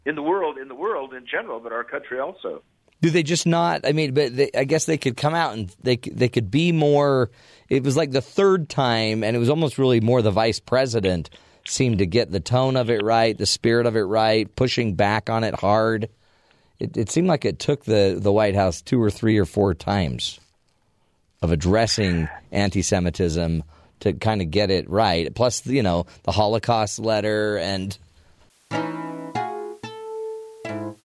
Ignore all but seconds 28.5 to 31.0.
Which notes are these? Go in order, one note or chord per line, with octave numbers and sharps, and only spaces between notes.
E3 C#4 D#4
F4 F#4 G#4
A4
G#2 E4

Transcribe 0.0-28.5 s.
in the world, in the world in general, but our country also. Do they just not? I mean, but they, I guess they could come out and they they could be more. It was like the third time, and it was almost really more the vice president seemed to get the tone of it right, the spirit of it right, pushing back on it hard. It, it seemed like it took the the White House two or three or four times of addressing anti-Semitism to kind of get it right. Plus, you know, the Holocaust letter and